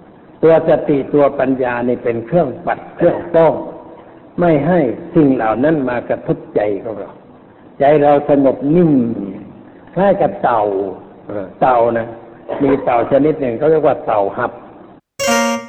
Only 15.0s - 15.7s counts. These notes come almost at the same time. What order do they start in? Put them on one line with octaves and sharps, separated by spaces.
C#5 C5 A#3 A#4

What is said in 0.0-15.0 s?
ตัวสติตัวปัญญานี่เป็นเครื่องปัดเครื่องป้องไม่ให้สิ่งเหล่านั้นมากระทบใจของเราใจเราสงบนิ่งคล้ายกับเต่าเต่านะมีเต่าชนิดหนึ่งเขาเรียกว่าเต่าหับ